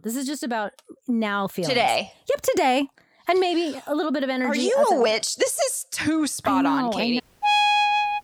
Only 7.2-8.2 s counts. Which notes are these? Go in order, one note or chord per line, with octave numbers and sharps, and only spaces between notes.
G#5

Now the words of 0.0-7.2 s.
This is just about now feeling. Today. Yep, today. And maybe a little bit of energy. Are you a witch? This is too spot know, on, Katie.